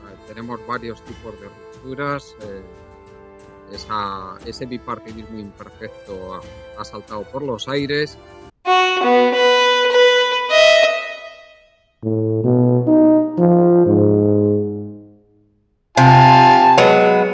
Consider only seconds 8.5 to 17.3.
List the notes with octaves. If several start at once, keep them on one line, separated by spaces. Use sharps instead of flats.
F#4
B3
B4
B4
D#5 E5
A2
B2
D#4
F3
G#2
C3 F4 G#5 A5
F#3 G#3 B3